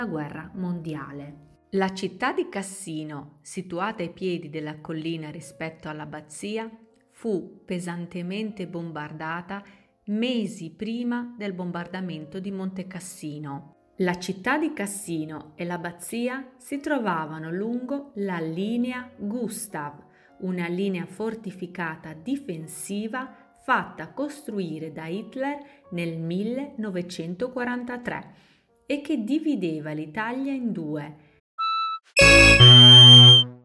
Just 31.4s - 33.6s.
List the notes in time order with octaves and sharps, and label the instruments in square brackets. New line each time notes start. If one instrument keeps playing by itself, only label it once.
[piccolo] E6
[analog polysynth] A1 C#5 E7 [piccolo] D#7
[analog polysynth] B2 [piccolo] G7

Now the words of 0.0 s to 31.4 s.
Guerra Mondiale. La città di Cassino, situata ai piedi della collina rispetto all'abbazia, fu pesantemente bombardata mesi prima del bombardamento di Monte Cassino. La città di Cassino e l'abbazia si trovavano lungo la linea Gustav, una linea fortificata difensiva fatta costruire da Hitler nel 1943 e che divideva l'Italia in due.